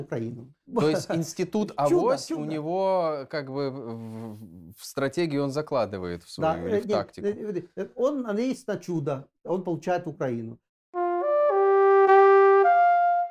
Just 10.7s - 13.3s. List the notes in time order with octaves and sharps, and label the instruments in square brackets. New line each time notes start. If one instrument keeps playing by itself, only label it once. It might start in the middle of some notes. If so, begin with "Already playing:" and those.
[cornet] F4
D5
G4
G4
F5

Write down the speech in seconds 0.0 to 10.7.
Украину. То есть институт Чудо, авось у него как бы в, стратегию он закладывает в Да, свою или в нет, тактику. Он надеется на чудо, он получает Украину.